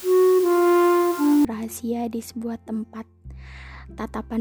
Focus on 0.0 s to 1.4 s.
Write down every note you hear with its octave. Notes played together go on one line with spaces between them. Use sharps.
F#4
F4
D4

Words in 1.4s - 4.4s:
rahasia di sebuah tempat. Tatapan